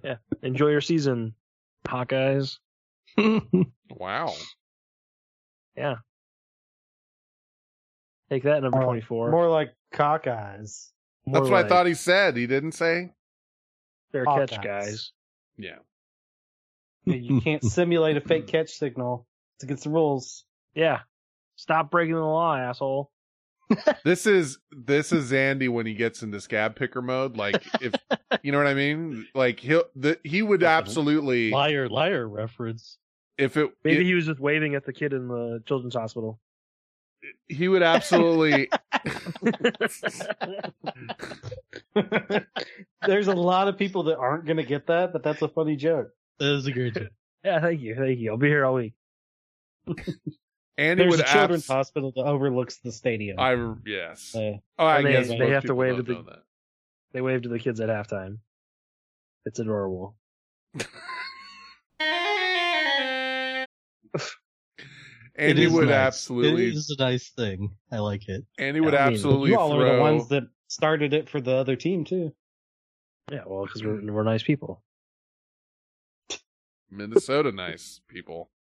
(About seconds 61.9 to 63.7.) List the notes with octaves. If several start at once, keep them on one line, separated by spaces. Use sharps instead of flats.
D#4
F4
G#4
F#4
F4
D#4
C#4
C4